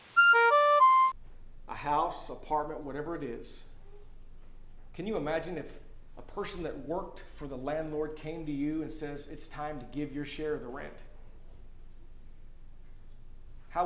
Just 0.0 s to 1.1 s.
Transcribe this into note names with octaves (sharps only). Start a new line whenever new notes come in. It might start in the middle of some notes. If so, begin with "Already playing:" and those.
F6
A#4
D5
C6